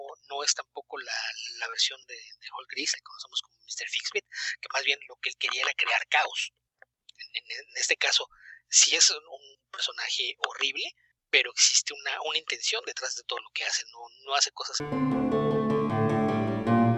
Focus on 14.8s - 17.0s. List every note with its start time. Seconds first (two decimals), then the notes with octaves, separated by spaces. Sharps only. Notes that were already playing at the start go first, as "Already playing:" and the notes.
Already playing: D3
14.92 C4
15.11 D2
15.32 A3
15.51 A3
15.70 D3
15.89 A2
16.09 A2
16.28 G3
16.47 G3
16.67 A#2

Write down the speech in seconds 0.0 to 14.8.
no es tampoco la, la versión de, de Hulk Gris, que conocemos como Mr. Fixbit, que más bien lo que él quería era crear caos. En, este caso, si es un personaje horrible, pero existe una, una intención detrás de todo lo que hace, no, no hace cosas